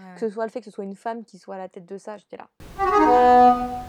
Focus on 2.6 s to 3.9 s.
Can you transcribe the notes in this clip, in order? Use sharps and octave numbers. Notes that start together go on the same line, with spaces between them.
G4
F#4
G#4
D#4
B3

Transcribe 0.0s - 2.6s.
Que ce soit le fait que ce soit une femme qui soit à la tête de ça, j'étais là.